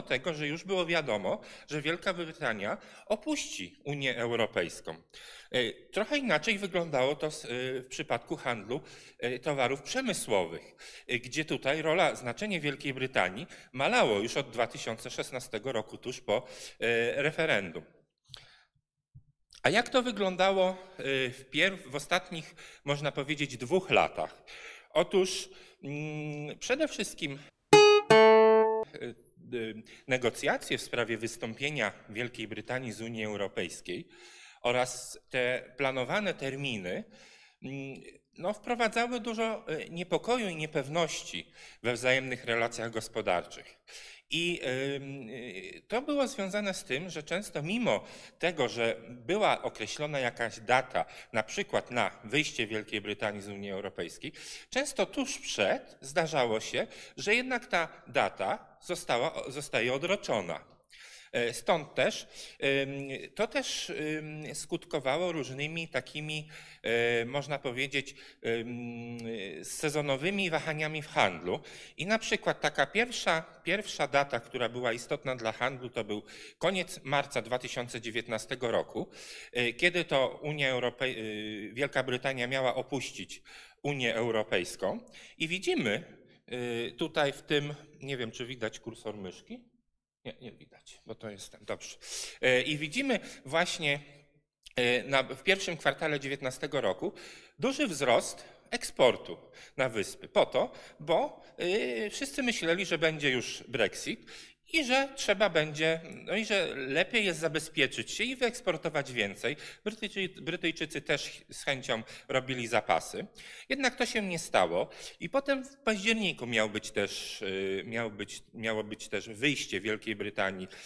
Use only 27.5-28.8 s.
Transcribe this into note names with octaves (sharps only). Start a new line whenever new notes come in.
G#4
A3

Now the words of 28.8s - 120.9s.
y, y, negocjacje w sprawie wystąpienia Wielkiej Brytanii z Unii Europejskiej oraz te planowane terminy mm, no, wprowadzały dużo niepokoju i niepewności we wzajemnych relacjach gospodarczych. I to było związane z tym, że często mimo tego, że była określona jakaś data, na przykład na wyjście Wielkiej Brytanii z Unii Europejskiej, często tuż przed zdarzało się, że jednak ta data została, zostaje odroczona. E, stąd też to też skutkowało różnymi takimi, e, można powiedzieć, sezonowymi wahaniami w handlu. I na przykład taka pierwsza, pierwsza data, która była istotna dla handlu, to był koniec marca 2019 roku, e, kiedy to Unia Europej Wielka Brytania miała opuścić Unię Europejską. I widzimy tutaj w tym, nie wiem czy widać kursor myszki, nie, nie widać, bo to jest ten. Dobrze. E, I widzimy właśnie e, na, w pierwszym kwartale 2019 roku duży wzrost eksportu na wyspy. Po to, bo y, wszyscy myśleli, że będzie już Brexit i że trzeba będzie, no i że lepiej jest zabezpieczyć się i wyeksportować więcej. Brytyjczycy, Brytyjczycy też z chęcią robili zapasy. Jednak to się nie stało i potem w październiku miał być też, y, miał być, miało być też wyjście Wielkiej Brytanii